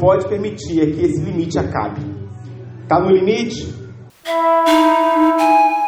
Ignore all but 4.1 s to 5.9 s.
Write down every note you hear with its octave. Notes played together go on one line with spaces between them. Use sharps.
E4 E5
D#4
G#5